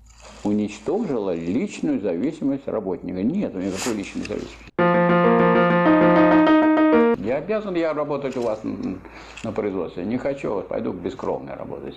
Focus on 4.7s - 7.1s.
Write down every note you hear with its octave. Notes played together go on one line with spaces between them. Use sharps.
F3
F3
F3
A#3
F3
F3
F3
D#4
F3
D#4
D#4
D#4
D#4
D#4
A#3